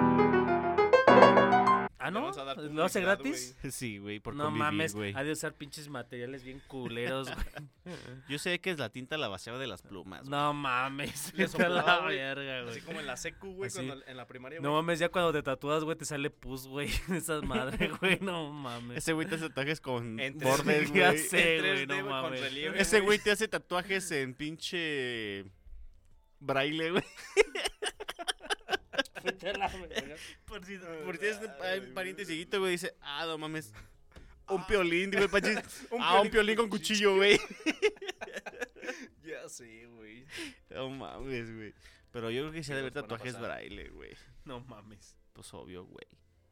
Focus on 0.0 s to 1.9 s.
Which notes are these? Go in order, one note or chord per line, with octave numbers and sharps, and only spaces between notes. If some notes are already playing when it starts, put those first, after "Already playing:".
Already playing: E2 B2 G3
G#4
F#4
F4
F4
G#4
C5
C2 B2 G3 C#5
C5
C#5
C#5
F#5
C6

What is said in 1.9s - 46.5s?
Ah, ¿no? ¿Lo hace gratis? Sí, güey, por no convivir, mames, güey. ha de usar pinches materiales bien culeros, güey. Yo sé que es la tinta la vaciaba de las plumas. güey. No mames, Le vete a la soplaba, güey. verga, Así güey. como en la secu, güey, en la primaria, No güey. mames, ya cuando te tatúas, güey, te sale pus, güey. Esa madre, güey, no mames. Ese güey te hace tatuajes con En bordes, 3D, Ya güey. sé, güey, 3D, no güey, con mames. relieve, Ese güey te hace tatuajes en pinche braille, güey. Por si, por si tienes un pariente cieguito, güey, dice, ah, no mames. Un piolín, güey, Panchis. Un ah, un piolín con cuchillo, güey. Ya sé, güey. No mames, güey. Pero yo creo que sí ha de haber tatuajes braille, güey. No mames. Pues obvio, güey.